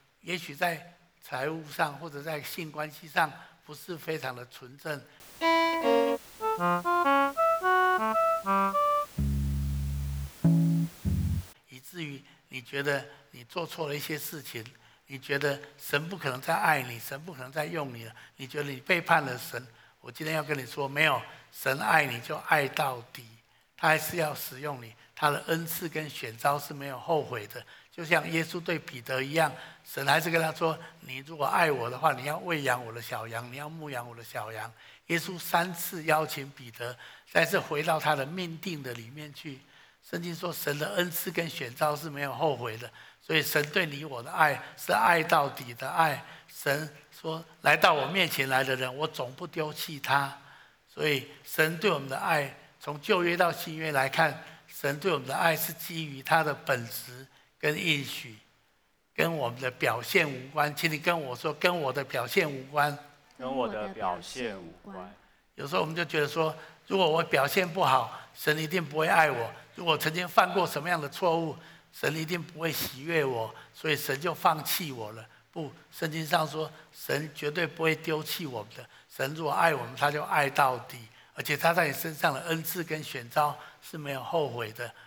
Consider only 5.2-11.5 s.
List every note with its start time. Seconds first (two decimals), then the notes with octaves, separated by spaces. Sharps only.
5.41 E4
5.82 A#3 C#4
6.42 A4
6.59 F3
6.85 F4
7.05 C#4
7.38 E5
7.63 F#4
7.99 A3
8.13 E5
8.46 G3
8.73 D5
9.18 C#2
10.44 E3 C#4
11.05 F#1 D#2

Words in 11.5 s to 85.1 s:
以至于你觉得你做错了一些事情。你觉得神不可能再爱你，神不可能再用你了？你觉得你背叛了神？我今天要跟你说，没有，神爱你就爱到底，他还是要使用你，他的恩赐跟选召是没有后悔的。就像耶稣对彼得一样，神还是跟他说：“你如果爱我的话，你要喂养我的小羊，你要牧养我的小羊。”耶稣三次邀请彼得再次回到他的命定的里面去。圣经说，神的恩赐跟选召是没有后悔的。所以神对你我的爱是爱到底的爱。神说：“来到我面前来的人，我总不丢弃他。”所以神对我们的爱，从旧约到新约来看，神对我们的爱是基于他的本质跟应许，跟我们的表现无关。请你跟我说，跟我的表现无关。跟我的表现无关。有时候我们就觉得说，如果我表现不好，神一定不会爱我。如果曾经犯过什么样的错误，神一定不会喜悦我，所以神就放弃我了。不，圣经上说，神绝对不会丢弃我们的。神如果爱我们，他就爱到底，而且他在你身上的恩赐跟选召是没有后悔的。